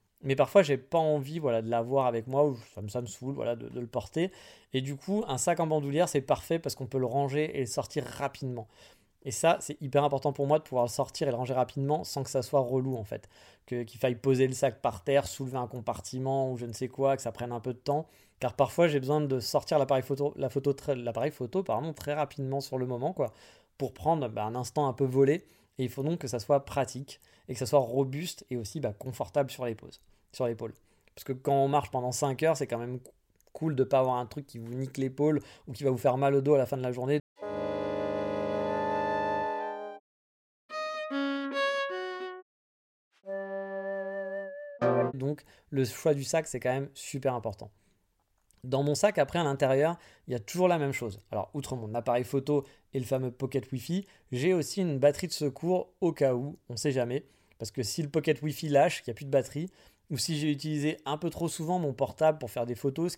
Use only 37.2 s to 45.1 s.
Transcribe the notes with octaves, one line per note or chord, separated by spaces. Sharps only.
D#2 G#2 G#3 D4 B4
A5
G5
D#5
C#4
C#5
F#4
G3 D5
B2 F3 A#3 G4 D5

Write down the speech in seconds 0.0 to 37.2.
Mais parfois, j'ai pas envie voilà, de l'avoir avec moi, ou ça me, saoule voilà, de, le porter. Et du coup, un sac en bandoulière, c'est parfait parce qu'on peut le ranger et le sortir rapidement. Et ça, c'est hyper important pour moi de pouvoir le sortir et le ranger rapidement sans que ça soit relou en fait. Que, qu'il faille poser le sac par terre, soulever un compartiment ou je ne sais quoi, que ça prenne un peu de temps. Car parfois, j'ai besoin de sortir l'appareil photo, la photo photo très rapidement sur le moment quoi, pour prendre bah, un instant un peu volé. Et il faut donc que ça soit pratique et que ça soit robuste et aussi bah, confortable sur sur l'épaule. Parce que quand on marche pendant 5 heures, c'est quand même cool de pas avoir un truc qui vous nique l'épaule ou qui va vous faire mal au dos à la fin de la journée.